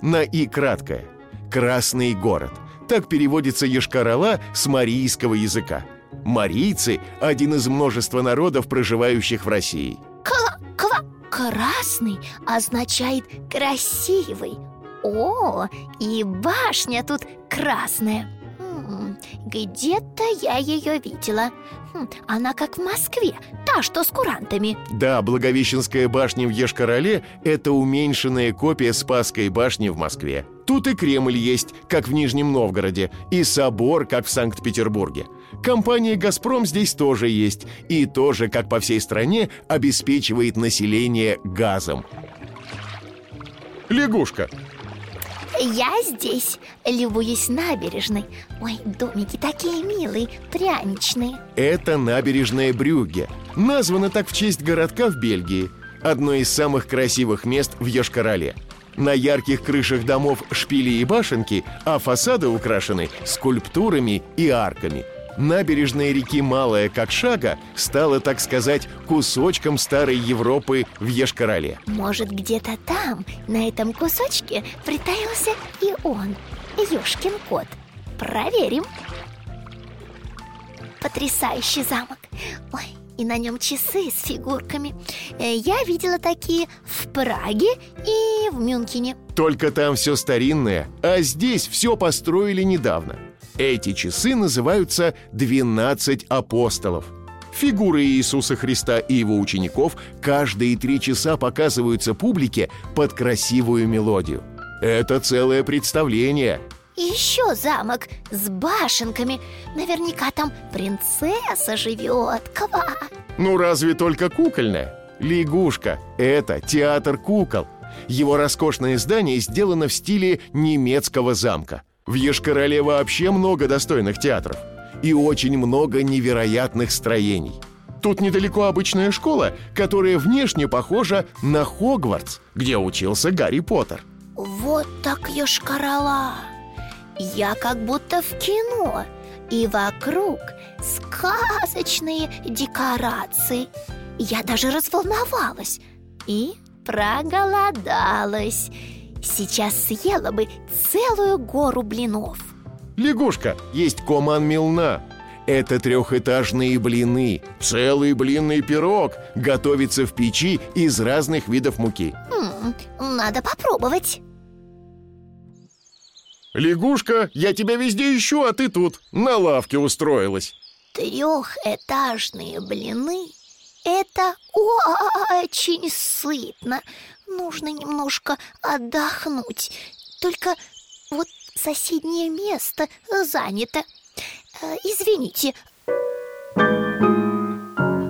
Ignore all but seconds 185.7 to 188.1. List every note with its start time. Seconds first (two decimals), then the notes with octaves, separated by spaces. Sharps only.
185.88 B4 C#5 D5
186.56 A1 G#3 B4 D6 G6 A6
187.00 A2 G#3 F4 D#6
187.77 F#1 F#2 F6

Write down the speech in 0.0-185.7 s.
на «и» краткое. Красный город. Так переводится Ешкарала с марийского языка. Марийцы– один из множества народов, проживающих в России. Красный означает красивый О, и башня тут красная. Где-то я ее видела. Хм, Она как в Москве, та, что с курантами. Да, Благовещенская башня в Ешкарале– это уменьшенная копия Спасской башни в Москве. Тут и Кремль есть, как в Нижнем Новгороде, и собор, как в Санкт-Петербурге. Компания «Газпром» здесь тоже есть, и тоже, как по всей стране, обеспечивает население газом. Лягушка, Я здесь, любуюсь набережной Ой, домики такие милые, пряничные это набережная Брюгге. Названа так в честь городка в Бельгии. Одно из самых красивых мест в Ешкарале. На ярких крышах домов шпили и башенки, а фасады украшены скульптурами и арками. Набережная реки Малая Кокшага стала, так сказать, кусочком старой Европы в Ешкарале. Может, где-то там, на этом кусочке, притаился и он, Ёшкин кот Проверим Потрясающий замок Ой, и на нем часы с фигурками Э, Я видела такие в Праге и в Мюнхене Только там все старинное, а здесь все построили недавно. Эти часы называются «12 апостолов». Фигуры Иисуса Христа и его учеников каждые три часа показываются публике под красивую мелодию. Это целое представление. И еще замок с башенками Наверняка там принцесса живет Ква Ну разве только кукольное? Лягушка– это театр кукол. Его роскошное здание сделано в стиле немецкого замка. В Ешкарале вообще много достойных театров и очень много невероятных строений. Тут недалеко обычная школа, которая внешне похожа на Хогвартс, где учился Гарри Поттер. Вот так Йошкарала Я как будто в кино И вокруг сказочные декорации Я даже разволновалась И проголодалась Сейчас съела бы целую гору блинов Лягушка, есть коман милна. Это трехэтажные блины. Целый блинный пирог готовится в печи из разных видов муки. М, Надо попробовать Лягушка, я тебя везде ищу, а ты тут, на лавке устроилась. Трехэтажные блины– это очень сытно. Нужно немножко отдохнуть. Только вот соседнее место занято. Э, Извините,